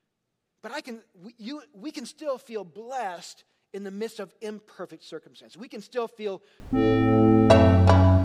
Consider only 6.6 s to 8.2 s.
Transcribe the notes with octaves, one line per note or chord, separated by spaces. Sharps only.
A2 C4
F#2 A3 C#5 E5
C#4 E4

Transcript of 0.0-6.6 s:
But I can, we, you, we can still feel blessed in the midst of imperfect circumstances. We can still feel